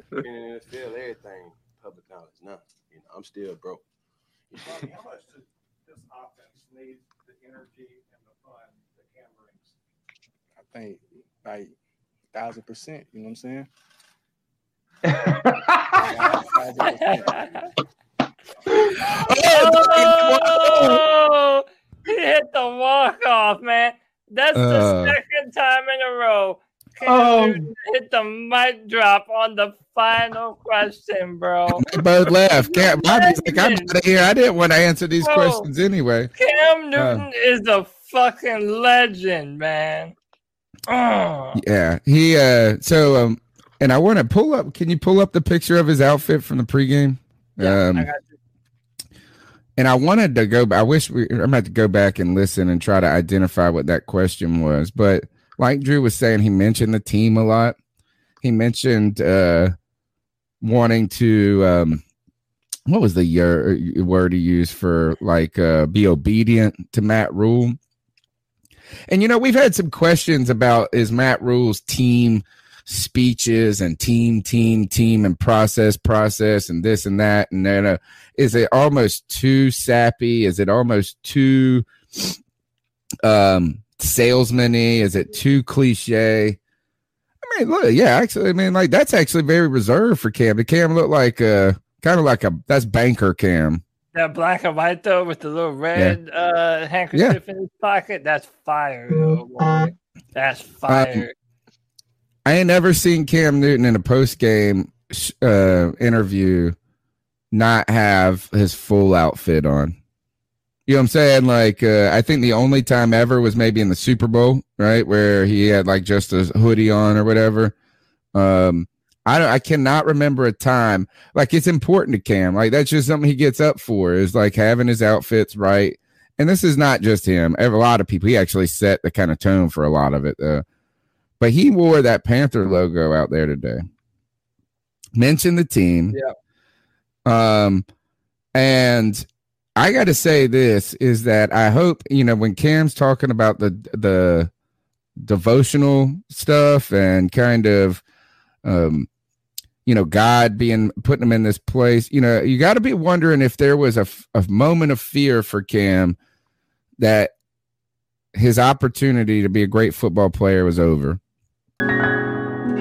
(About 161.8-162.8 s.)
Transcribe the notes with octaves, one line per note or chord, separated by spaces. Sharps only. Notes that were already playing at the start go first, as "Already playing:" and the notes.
Already playing: B2 G#3 C#4 F#6 G#6
A#6
F#6
G#6
B2 G#3 B3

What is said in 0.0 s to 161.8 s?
Being in the field, everything public knowledge. Now, you know, I'm still broke. Bobby, how much does this offense need the energy and the fun that Cam brings? I think like thousand percent. You know what I'm saying? Oh, he hit the walk off, man. That's the Uh. second time in a row. Cam Oh. Hit the mic drop on the final question, bro. They both left. Cam, Bobby's like, I'm out of here. I didn't want to answer these Bro. questions anyway. Cam Newton is a fucking legend, man. Oh. Yeah, he. uh So, um, and I want to pull up. Can you pull up the picture of his outfit from the pregame? um, I got and I wanted to go. I wish we. I'm about to go back and listen and try to identify what that question was. But like Drew was saying, he mentioned the team a lot. He mentioned uh wanting to. um What was the year, word he used for like uh be obedient to Matt Rhule? And you know, we've had some questions about is Matt Rhule's team speeches and team, team, team, and process, process, and this and that. And then, uh, is it almost too sappy? Is it almost too um salesman-y? Is it too cliche? I mean, look, yeah, actually, I mean, like that's actually very reserved for Cam. The Cam looked like uh kind of like a that's banker Cam. That black and white though, with the little red uh, handkerchief in his pocket, that's fire, boy. That's fire. I ain't never seen Cam Newton in a post game uh, interview not have his full outfit on. You know what I'm saying? Like, uh, I think the only time ever was maybe in the Super Bowl, right, where he had like just a hoodie on or whatever. Um, I don't, I cannot remember a time like it's important to Cam. Like that's just something he gets up for is like having his outfits right. And this is not just him. A lot of people. He actually set the kind of tone for a lot of it. Uh, but he wore that Panther logo out there today. Mention the team. Yeah. Um, and I got to say this is that I hope you know when Cam's talking about the the devotional stuff and kind of um you know God being putting him in this place. You know, you got to be wondering if there was a, a moment of fear for Cam that his opportunity to be a great football player was over.